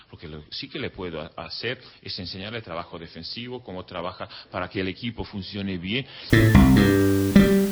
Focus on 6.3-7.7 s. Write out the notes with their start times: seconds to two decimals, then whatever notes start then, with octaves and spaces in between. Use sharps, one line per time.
6.33 A2
6.54 C2
6.76 G2
7.36 G3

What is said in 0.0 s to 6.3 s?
Lo sí que le puedo hacer es enseñarle trabajo defensivo, cómo trabaja para que el equipo funcione bien.